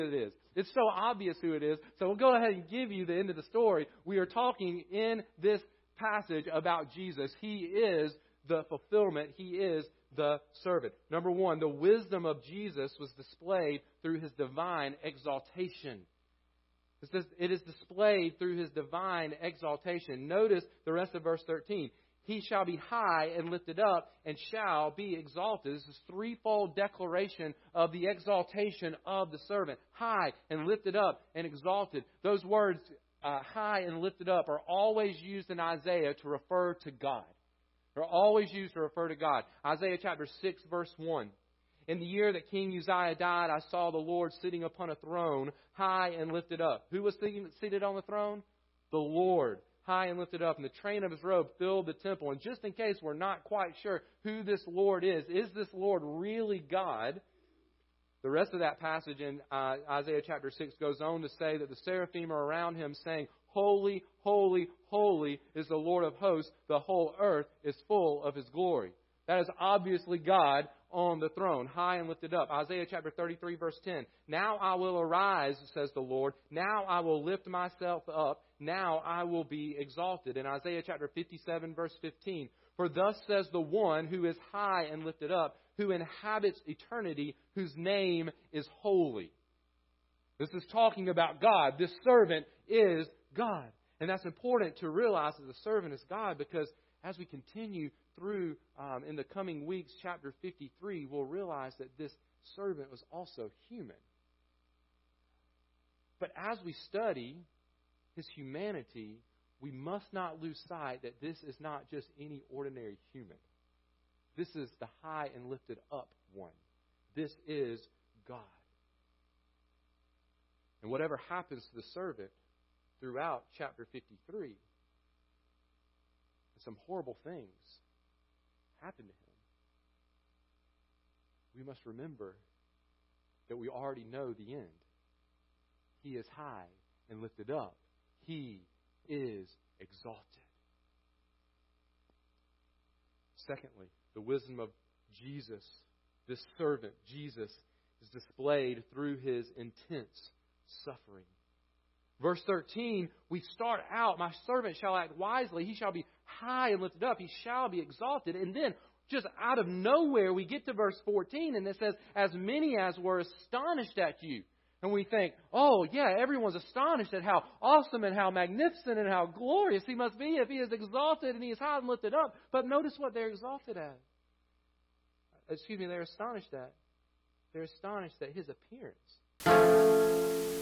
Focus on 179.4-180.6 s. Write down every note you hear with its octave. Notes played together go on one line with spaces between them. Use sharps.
F3 A3 C#4